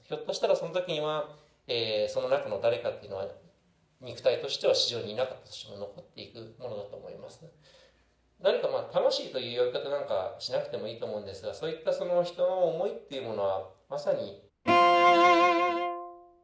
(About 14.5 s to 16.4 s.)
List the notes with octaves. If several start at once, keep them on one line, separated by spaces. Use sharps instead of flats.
F4 C5